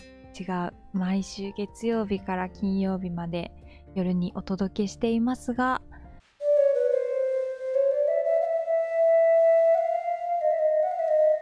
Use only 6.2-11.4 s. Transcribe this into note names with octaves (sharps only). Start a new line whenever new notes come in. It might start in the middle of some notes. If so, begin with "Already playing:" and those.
D5
C#5
B4
C5
C#5
D5
E5
E5
F5
E5
F#5
F5
D#5
E5
D#5
F#5
F5
E5
D#5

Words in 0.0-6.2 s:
違う、毎週月曜日から金曜日まで夜にお届けしていますが、